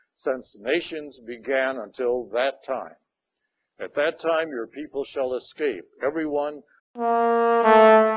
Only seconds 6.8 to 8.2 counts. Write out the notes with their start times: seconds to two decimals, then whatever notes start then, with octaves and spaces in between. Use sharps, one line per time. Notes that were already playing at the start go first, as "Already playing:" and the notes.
6.98 A#3
7.64 A3